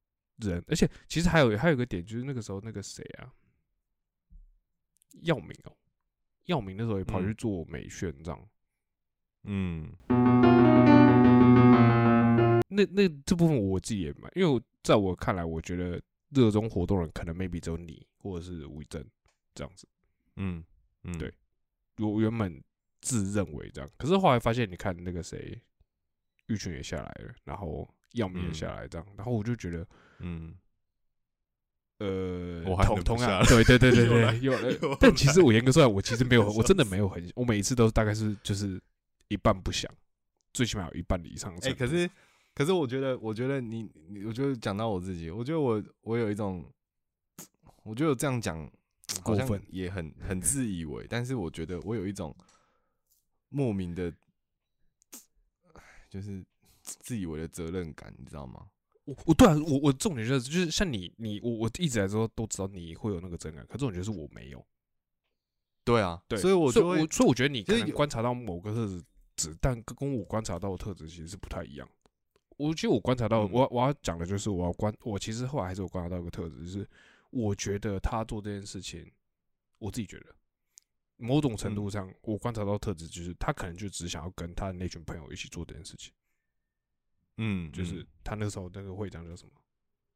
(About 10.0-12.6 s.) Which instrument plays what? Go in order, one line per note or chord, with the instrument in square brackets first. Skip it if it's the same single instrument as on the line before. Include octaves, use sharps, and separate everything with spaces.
[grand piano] B2
B2
B2 F4
B2
D#4
B2
D4
B2
B2
B2
B2
B2
A#2
A#2
A#2
A#2
A#2 F4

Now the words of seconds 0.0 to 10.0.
人，而且其实还有还有一个点就是那个时候那个谁啊，耀明哦，耀明那时候也跑去嗯。做美宣这样，嗯。